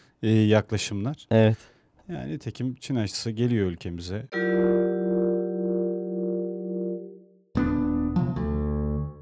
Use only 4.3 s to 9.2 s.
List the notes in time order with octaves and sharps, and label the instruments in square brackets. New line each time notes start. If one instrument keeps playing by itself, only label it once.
[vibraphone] F#3 E4 F4 G4 A#4 D5
[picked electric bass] D#1 B3 D4
C3 F3
D2